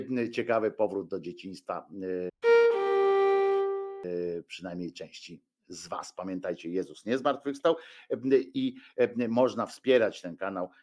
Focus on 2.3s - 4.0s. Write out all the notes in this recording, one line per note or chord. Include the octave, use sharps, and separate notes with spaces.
A#4
G4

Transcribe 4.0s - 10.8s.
przynajmniej części z Was. Pamiętajcie, Jezus nie zmartwychwstał i można wspierać ten kanał.